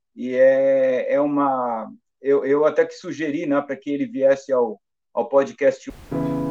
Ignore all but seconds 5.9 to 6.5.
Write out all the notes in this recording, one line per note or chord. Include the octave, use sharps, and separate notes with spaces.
C#3 E3 B3 E4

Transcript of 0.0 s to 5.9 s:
E é, é uma. Eu, eu até que sugeri, né, para que ele viesse ao, ao podcast